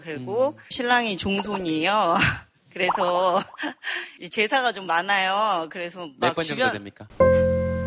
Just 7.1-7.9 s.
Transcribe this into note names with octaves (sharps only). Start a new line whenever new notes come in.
F1 C5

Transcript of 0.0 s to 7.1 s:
그리고 신랑이 종손이에요. 그래서 제사가 좀 많아요. 그래서 몇막번 정도 됩니까?